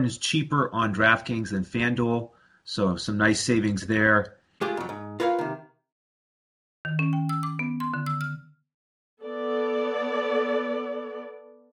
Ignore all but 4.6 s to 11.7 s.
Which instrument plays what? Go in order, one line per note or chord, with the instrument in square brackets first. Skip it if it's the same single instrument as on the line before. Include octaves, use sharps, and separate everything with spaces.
[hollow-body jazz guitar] G#3 A3 F4 G4 G#4
F2 F#3
G#2
F4 A#4 B4 C#5 D#5 F5
C3 D#3
[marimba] D#3
C#4
G5
E6
D6
B3
C6
D3
E6
F6
[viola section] B3 A4 D5